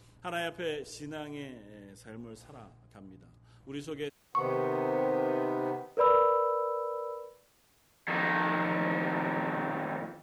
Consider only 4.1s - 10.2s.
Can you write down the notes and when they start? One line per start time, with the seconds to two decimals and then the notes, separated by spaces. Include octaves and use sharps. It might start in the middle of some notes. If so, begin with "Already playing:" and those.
4.35 C3 D#3 B3 C#6
5.97 A#4 B4 D5 B5 E6
8.08 F2 D#3